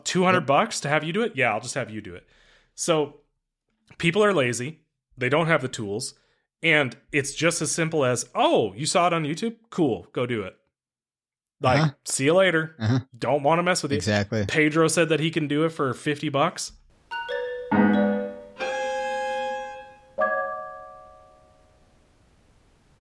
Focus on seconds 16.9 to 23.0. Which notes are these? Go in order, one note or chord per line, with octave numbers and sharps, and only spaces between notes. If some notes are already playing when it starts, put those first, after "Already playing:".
A#5 F#6 F7
B4 C#5 A6
G#2 B3
B4 D5
C5 G#5
C#5 D#5 F#5 D6 G#6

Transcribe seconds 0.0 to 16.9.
200 Yep. bucks to have you do it? Yeah, I'll just have you do it. So people are lazy. They don't have the tools. And it's just as simple as, oh, you saw it on YouTube? Cool, go do it. Like, Uh-huh. see you later. Uh-huh. Don't want to mess with you. exactly Pedro said that he can do it for 50 bucks.